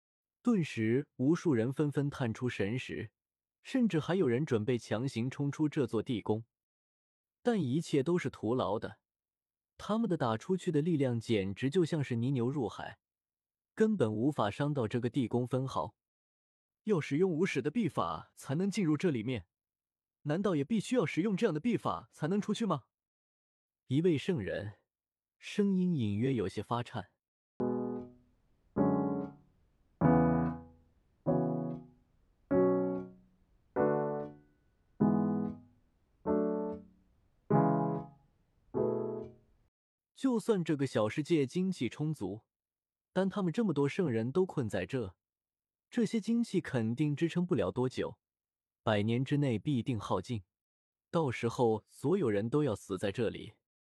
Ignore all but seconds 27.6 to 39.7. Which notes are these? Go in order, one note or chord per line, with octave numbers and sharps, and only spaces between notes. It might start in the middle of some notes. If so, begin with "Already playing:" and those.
Already playing: B2 G#3 B3
F#2 D3 G#3 C#4
E2 C#3 E3 B3
C#3 E3 B3 F#4 C#5
B2 F#3 C#4
D3 A3 D4 F#4 B4
G#2 E3 G#3 B3
F#3 A3 D4
C#3 E3 G#3
B2 A3 E4 G#4 B4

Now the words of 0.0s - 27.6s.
顿时，无数人纷纷探出神识，甚至还有人准备强行冲出这座地宫，但一切都是徒劳的。他们的打出去的力量简直就像是泥牛入海，根本无法伤到这个地宫分毫。要使用无始的秘法才能进入这里面。难道也必须要使用这样的秘法才能出去吗？一位圣人声音隐约有些发颤。